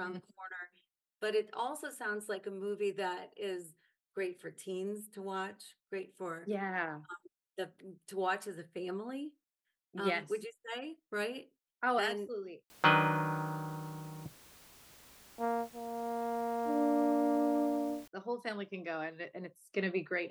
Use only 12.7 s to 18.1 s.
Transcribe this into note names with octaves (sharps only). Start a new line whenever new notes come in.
D#3 F#3 D4 B4 D#5
A#3
A#3
D4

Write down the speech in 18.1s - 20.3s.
The whole family can go, and and it's going to be great.